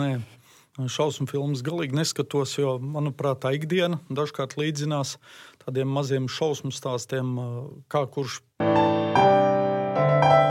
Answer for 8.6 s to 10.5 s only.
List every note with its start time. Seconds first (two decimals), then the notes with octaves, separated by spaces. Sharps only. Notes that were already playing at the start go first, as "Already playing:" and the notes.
Already playing: A2 E3 A3 D4
8.76 A5
9.15 C3 G3 D4 G5
9.95 D3 C4 E5
10.09 E5
10.22 G5
10.30 E5